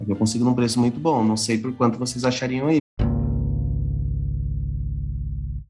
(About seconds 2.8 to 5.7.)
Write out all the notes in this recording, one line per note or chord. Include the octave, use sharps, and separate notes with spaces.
G#1 C#2 A#3